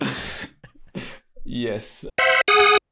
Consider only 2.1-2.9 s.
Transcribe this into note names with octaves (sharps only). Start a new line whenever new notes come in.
C5 E5 F#5
G#4 F#5 D#6